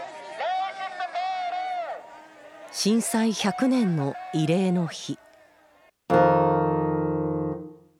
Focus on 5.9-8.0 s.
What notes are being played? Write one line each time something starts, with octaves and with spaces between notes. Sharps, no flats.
F2 D#3